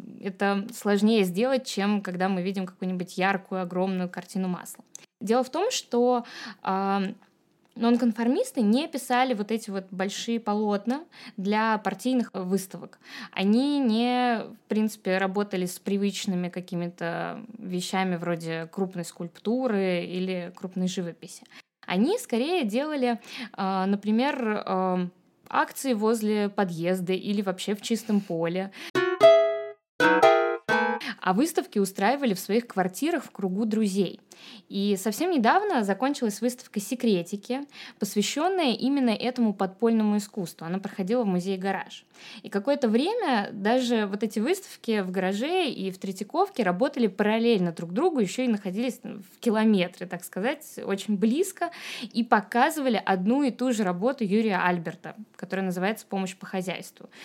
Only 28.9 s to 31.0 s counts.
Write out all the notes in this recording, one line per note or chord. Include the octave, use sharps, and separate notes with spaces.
F4 F#4
G#4 E5
F#3 D#4 E4 B4
F4 G#4 A#4 E5 G5
A3 A#3 B4 G#5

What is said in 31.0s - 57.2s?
а выставки устраивали в своих квартирах в кругу друзей. И совсем недавно закончилась выставка «Секретики», посвященная именно этому подпольному искусству. Она проходила в музее «Гараж». И какое-то время даже вот эти выставки в гараже и в Третьяковке работали параллельно друг другу, еще и находились в километре, так сказать, очень близко, и показывали одну и ту же работу Юрия Альберта, которая называется «Помощь по хозяйству».